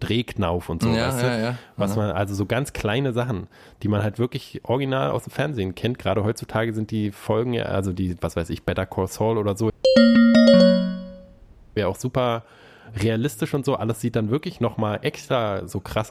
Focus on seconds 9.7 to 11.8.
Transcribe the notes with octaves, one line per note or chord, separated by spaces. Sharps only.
C5
A#3 C#5
A#3
A#3 D#5
C#5
F#3
C#5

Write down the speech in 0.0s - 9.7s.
Drehknauf und so, ja, weißt du? ja, ja. Was man, also so ganz kleine Sachen, die man halt wirklich original aus dem Fernsehen kennt. Gerade heutzutage sind die Folgen ja, also die, was weiß ich, Better Call Saul oder so